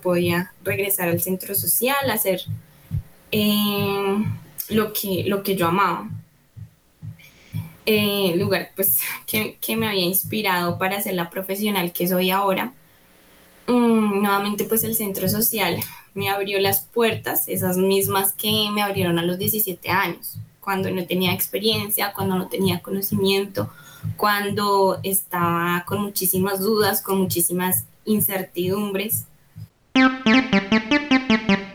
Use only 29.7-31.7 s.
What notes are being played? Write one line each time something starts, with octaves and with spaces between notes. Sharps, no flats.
C4
A3
C4
G3
A3
D4
C4
A3
G3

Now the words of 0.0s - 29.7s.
podía regresar al centro social, hacer eh, lo, que, lo que yo amaba. Eh, lugar pues que, que, me había inspirado para ser la profesional que soy ahora. Mm, nuevamente pues el centro social me abrió las puertas, esas mismas que me abrieron a los 17 años, cuando no tenía experiencia, cuando no tenía conocimiento, cuando estaba con muchísimas dudas, con muchísimas incertidumbres.